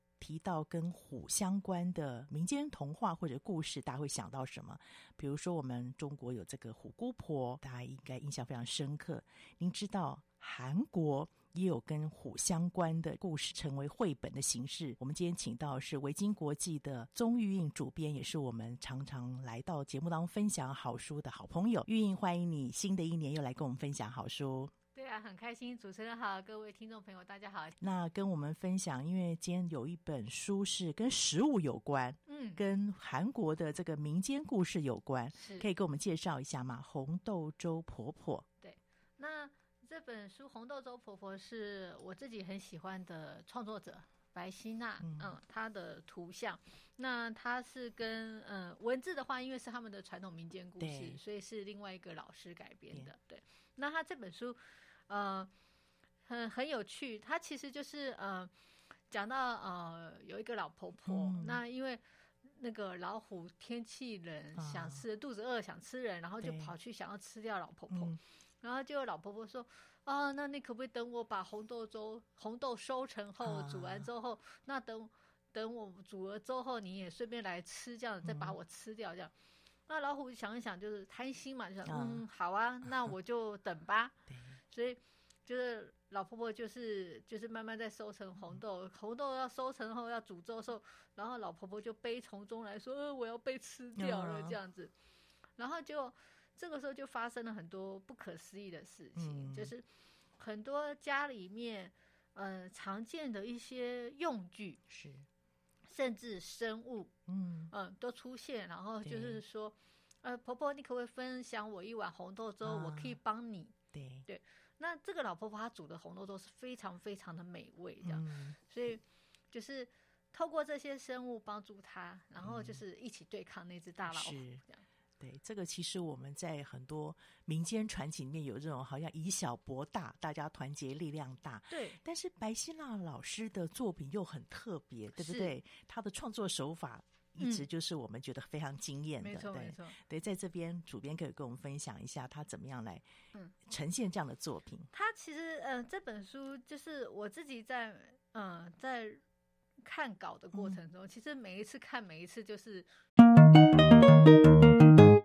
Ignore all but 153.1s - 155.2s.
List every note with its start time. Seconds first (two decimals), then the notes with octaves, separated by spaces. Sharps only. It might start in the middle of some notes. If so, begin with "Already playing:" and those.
153.19 A#3
153.37 D#3
153.55 D#4 F#5
153.73 D#2
153.79 D#5
153.91 A#3
154.02 C#5
154.08 D#3
154.26 D#4 A#4
154.44 D#2
154.62 A#3
154.80 D#3
154.98 G#2 G#4